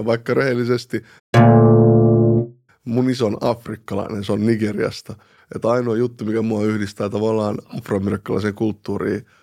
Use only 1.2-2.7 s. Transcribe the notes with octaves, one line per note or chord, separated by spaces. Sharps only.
D2 A#2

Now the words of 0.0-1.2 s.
Vaikka rehellisesti